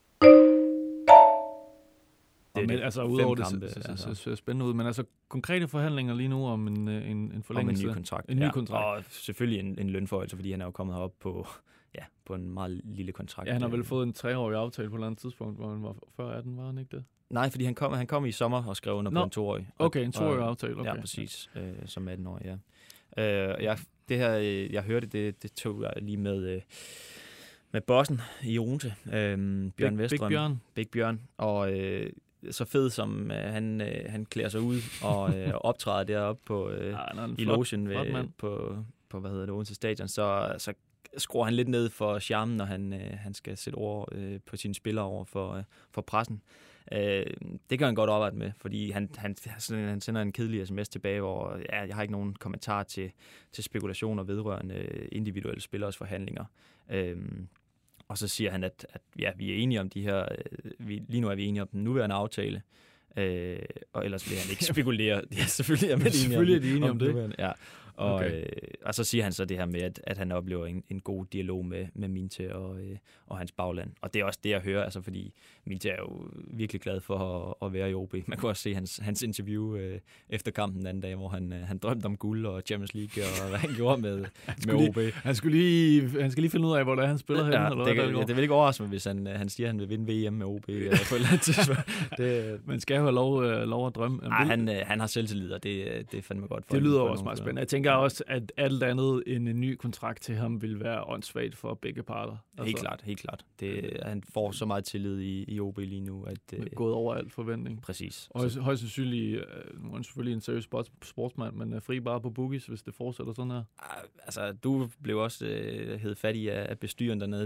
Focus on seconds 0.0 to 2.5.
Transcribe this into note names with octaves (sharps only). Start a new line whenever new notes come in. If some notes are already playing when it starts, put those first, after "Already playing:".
D#4 C5 D5
C#5 D5 E5 F5 A5 A#5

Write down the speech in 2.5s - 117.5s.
Det er men det. altså, Fem udover det, kampe, så, så, altså. så, så, ser spændende ud. Men altså, konkrete forhandlinger lige nu om en, øh, en, en Om en forlængelse. ny kontrakt. En ny kontrakt. Og selvfølgelig en, en lønforhøjelse, fordi han er jo kommet herop på, ja, på en meget lille kontrakt. Ja, han har vel Øh, fået en treårig aftale på et eller andet tidspunkt, hvor han var før 18, var han ikke det? Nej, fordi han kom, han kom i sommer og skrev under Nå. på en toårig. Okay, en toårig aftale, okay. Ja, præcis. Øh, som 18-årig, ja. Øh, jeg, det her, øh, jeg hørte, det, det tog jeg lige med, øh, med bossen i Odense, øh, Bjørn Big, Big Vestrøm. Bjørn. Big Bjørn. Og øh, så fed som øh, han, øh, han klæder sig ud og øh, optræder deroppe på, øh, en i flot- logen ved, på, på, hvad hedder det, Odense Stadion, så, så skruer han lidt ned for charmen, når han, øh, han skal sætte ord øh, på sine spillere over for, øh, for pressen. Øh, det kan han godt arbejde med, fordi han, han, han sender en kedelig sms tilbage, hvor ja, jeg har ikke nogen kommentar til, til spekulationer vedrørende individuelle spillers forhandlinger. Øh, og så siger han, at, at ja, vi er enige om de her, øh, vi, lige nu er vi enige om den nuværende aftale, øh, og ellers vil han ikke spekulere. Ja, selvfølgelig er man enig Selvfølgelig er de enige om det. nuværende- Ja. Og, Okay. øh, og så siger han så det her med, at, at han oplever en, en god dialog med, med Minte og, øh, og hans bagland. Og det er også det, jeg hører, altså, fordi Minte er jo virkelig glad for at, at være i OB. Man kunne også se hans, hans interview øh, efter kampen den anden dag, hvor han, øh, han drømte om guld og Champions League, og hvad han gjorde med, med OB. Han skulle lige, han skal lige finde ud af, hvor det er, han spiller henne, Ja, eller det, hvad der går. det vil ikke overraske mig, hvis han, øh, han siger, at han vil vinde VM med OB øh, på et eller andet tidspunkt. Det, Man skal jo have lov, øh, lov at drømme. Ej, han, øh, han har selvtillid, og det, øh, det er fandme godt for det ham, lyder for også meget spændende. Jeg tænker også, at alt andet end en ny kontrakt til ham vil være åndssvagt for begge parter. Helt klart, helt klart. Det, han får så meget tillid i, i OB lige nu, at... Øh, Gået over alt forventning. præcis. Og højst, højst sandsynligt, øh, nu er han selvfølgelig en seriøs sports, sportsmand, men er fri bare på boogies, hvis det fortsætter sådan her. Ah, Altså, du blev også øh, hed fat i af, bestyren dernede.